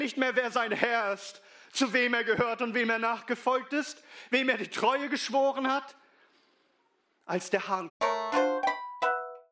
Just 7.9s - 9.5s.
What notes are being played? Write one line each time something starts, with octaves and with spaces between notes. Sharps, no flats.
A3 A#4 C#5
D4 F4 F#4 C5
G5 B5
B4 E5 F#5